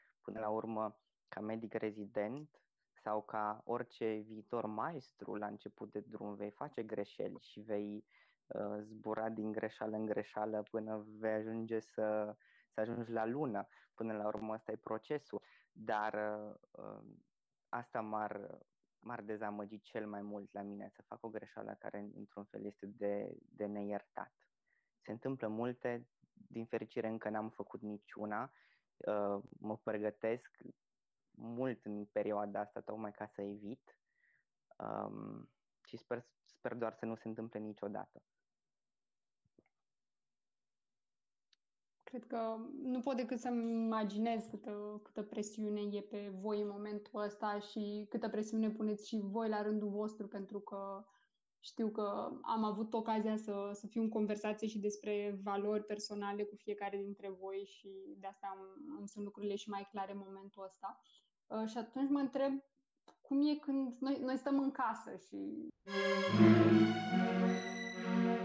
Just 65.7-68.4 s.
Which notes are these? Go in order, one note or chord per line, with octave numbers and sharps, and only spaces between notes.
G3 C#5 C6 G#6
A2 E3 G#3 A3 E4 F4
F#5
F#3 A#3
B6
F#3 A#3